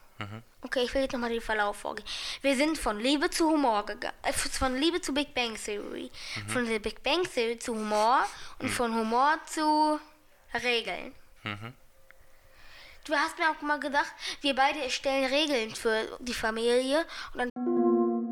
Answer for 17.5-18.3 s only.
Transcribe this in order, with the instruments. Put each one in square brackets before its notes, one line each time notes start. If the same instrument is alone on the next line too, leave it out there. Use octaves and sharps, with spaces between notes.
[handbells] B3
F4
A#3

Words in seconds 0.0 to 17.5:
Mhm. Okay, ich will jetzt nochmal den Verlauf vorgehen. Wir sind von Liebe zu Humor gegangen, äh, von Liebe zu Big Bang Theory, Mhm. von der Big Bang Theory zu Humor und von Humor zu Regeln. Mhm. Du hast mir auch mal gesagt, wir beide erstellen Regeln für die Familie und an